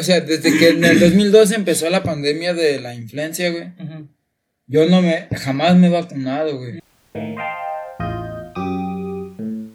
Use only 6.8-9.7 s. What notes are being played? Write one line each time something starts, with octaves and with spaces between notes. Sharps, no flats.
A2 D#3 E3 A#3
C5 D#5 F5 G5 A5
A1 E2 F4 D#5 G6
F#2 G4 D6 D#6
A2